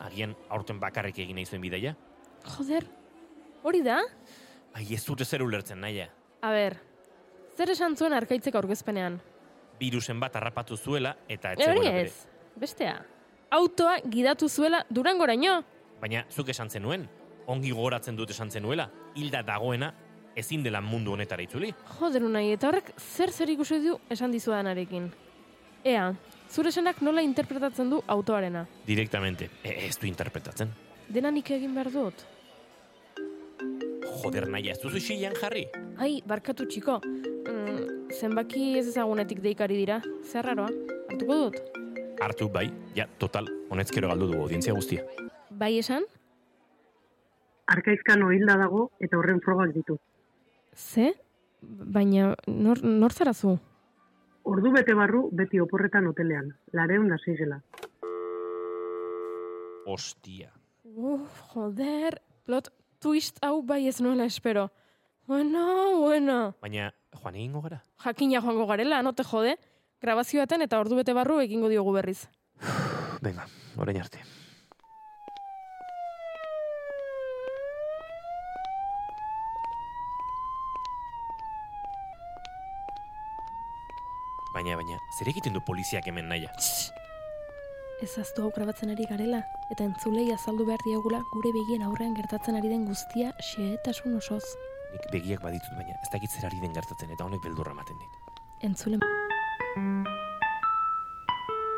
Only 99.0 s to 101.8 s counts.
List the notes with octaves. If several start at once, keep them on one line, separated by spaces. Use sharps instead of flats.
G#4
A5
B4
G3
D#5
A5
E6
B5
A4